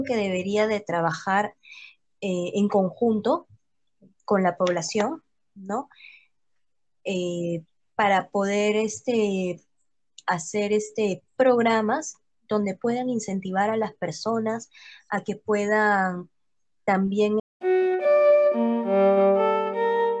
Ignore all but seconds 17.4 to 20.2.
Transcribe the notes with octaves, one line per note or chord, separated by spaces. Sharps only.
F#4
D5
A#3
G3
A4
A#4